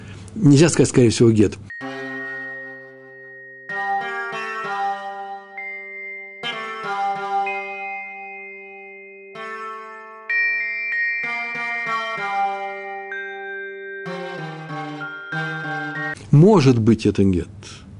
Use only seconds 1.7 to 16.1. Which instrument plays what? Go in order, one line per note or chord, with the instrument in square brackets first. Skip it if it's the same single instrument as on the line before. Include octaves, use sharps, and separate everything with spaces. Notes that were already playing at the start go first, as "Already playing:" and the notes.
Already playing: [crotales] A#6
[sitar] C3
[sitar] G3 [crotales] A#6
[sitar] A#3
A3
G3
[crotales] C7
[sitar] A#3
A3
G3
G3
[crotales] C7 D#7
[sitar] A3
[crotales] A#6 D7
C7
A#6 D7
[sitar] A#3 [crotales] C7
[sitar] A#3
A3
G3
[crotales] G6
[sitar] F3
D#3
D3
[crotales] F6
[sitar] D#3 [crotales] G6
[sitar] D3
[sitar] D3 [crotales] A#6